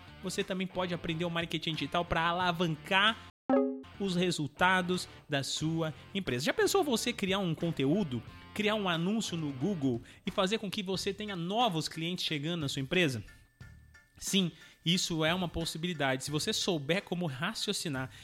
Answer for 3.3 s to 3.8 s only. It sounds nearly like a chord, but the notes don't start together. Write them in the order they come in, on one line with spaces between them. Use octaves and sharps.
C4 C#5 G#4